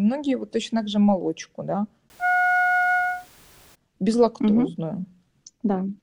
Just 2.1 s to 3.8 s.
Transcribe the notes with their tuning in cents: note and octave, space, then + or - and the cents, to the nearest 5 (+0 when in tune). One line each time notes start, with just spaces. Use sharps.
F#5 -35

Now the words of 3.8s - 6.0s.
безлактозную. Угу да.